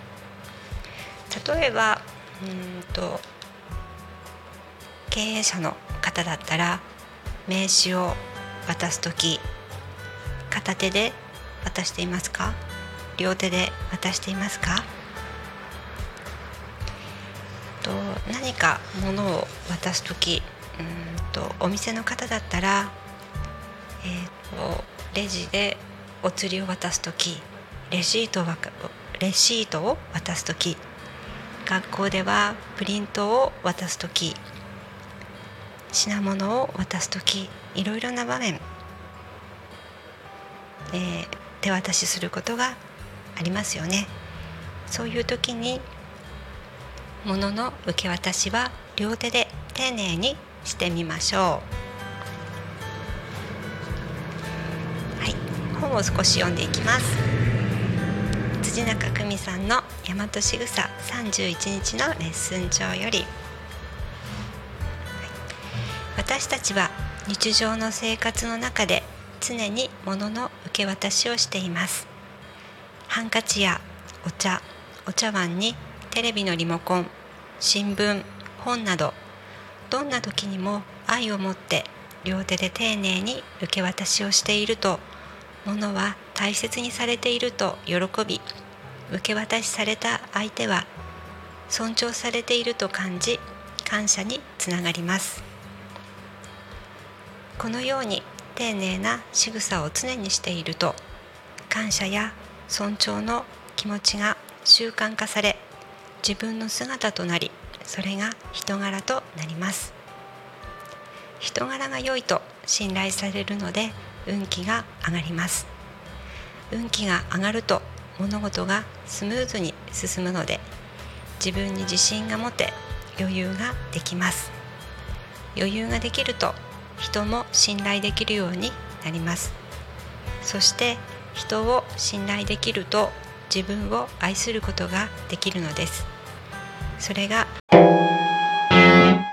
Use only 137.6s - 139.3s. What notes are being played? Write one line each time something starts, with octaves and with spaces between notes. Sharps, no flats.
E3 F3 G3 G#5
F2 F#3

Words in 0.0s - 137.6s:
例えばうんと経営者の方だったら名刺を渡す時片手で渡していますか？両手で渡していますか？何か物を渡す時うんとお店の方だったら、えーとレジでお釣りを渡す時レシートをレシートを渡す時学校ではプリントを渡す時品物を渡す時いろいろな場面、えー手渡しすることがありますよね。そういう時に物のの受け渡しは両手で丁寧にしてみましょう。はい。本を少し読んでいきます。辻中久美さんの大和しぐさ31日のレッスン帳より。私たちは日常の生活の中で常に物の受け渡しをしています。ハンカチやお茶お茶碗にテレビのリモコン新聞本などどんな時にも愛を持って両手で丁寧に受け渡しをしていると物は大切にされていると喜び受け渡しされた相手は尊重されていると感じ感謝につながります。このように丁寧な仕草を常にしていると感謝や尊重の気持ちが習慣化され自分の姿となりそれが人柄となります。人柄が良いと信頼されるので運気が上がります。運気が上がると物事がスムーズに進むので自分に自信が持て余裕ができます。余裕ができると人も信頼できるようになります。そして人を信頼できると自分を愛することができるのです。それが